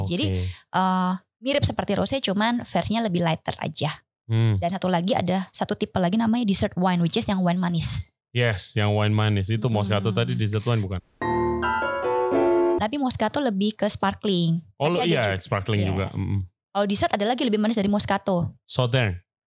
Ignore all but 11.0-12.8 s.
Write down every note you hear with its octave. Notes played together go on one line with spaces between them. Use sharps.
D#1 A5 C6 A#6
A5 B5 E6 F6 G6
C#5
F#4 B4 A5
C#4 F4 A4 E5 G5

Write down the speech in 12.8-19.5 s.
Tapi Moscato lebih ke sparkling. Oh tapi iya, juga- sparkling juga. Yes. Mm. Kalau dessert ada lagi lebih manis dari Moscato. Southern.